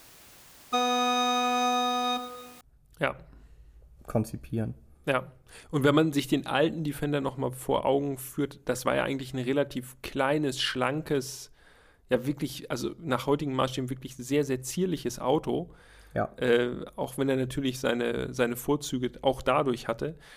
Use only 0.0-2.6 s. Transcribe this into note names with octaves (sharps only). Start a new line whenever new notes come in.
B3 D#6